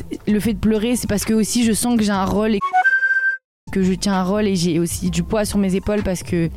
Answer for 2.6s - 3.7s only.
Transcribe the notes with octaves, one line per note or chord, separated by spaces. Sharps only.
C#6
F#5
G6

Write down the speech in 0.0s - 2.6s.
le fait de pleurer c'est parce que aussi je sens que j'ai un rôle et